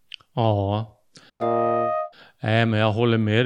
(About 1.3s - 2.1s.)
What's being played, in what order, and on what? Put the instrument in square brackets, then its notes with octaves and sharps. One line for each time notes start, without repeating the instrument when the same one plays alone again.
[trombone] A#2 [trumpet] D#5 [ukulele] F5